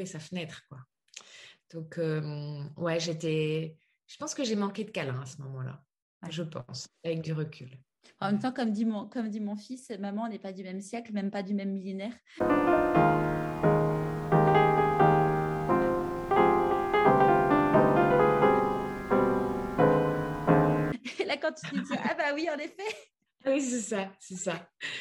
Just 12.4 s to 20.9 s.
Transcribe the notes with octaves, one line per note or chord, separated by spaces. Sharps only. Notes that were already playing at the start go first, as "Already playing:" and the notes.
Already playing: G#2 F3 B3 D#4
D4
F4
D#4
D#2 D#3 G#3 F4
D#2 D#3 G#3
D#2 D#3 G#3 G4
G4
G#4
G#4
D#2 D#3 G#3 G4
G#2 F3 C4
G4
G#2 F3 C4 G#4
G4
G#4
D2 C3 G3 B3 G4
G4
F4
D4
D2 C3 G3 B3 D#4
F4
B4
G#4
B2 G3 C4 G#4
B2 G3 C4
D#2 D3 G#3 C4 B4
D#2 D3 G#3 C4